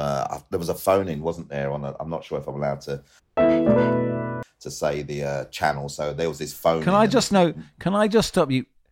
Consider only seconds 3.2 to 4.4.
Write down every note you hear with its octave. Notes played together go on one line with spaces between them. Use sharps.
E3 B3 E4 A4 E5
B2 A3 E4 D5
B4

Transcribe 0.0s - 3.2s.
Uh, there was a phone in, wasn't there? On i am not sure if I'm allowed to